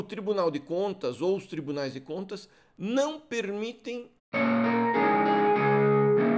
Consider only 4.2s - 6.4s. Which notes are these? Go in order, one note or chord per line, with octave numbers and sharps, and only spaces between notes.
A#2 A#3 C#4 C#5
A#4
D#3 G#3 C#4 G#4
G#4
C#3 G#3 C#4 G#4
D#3 A#3 C#4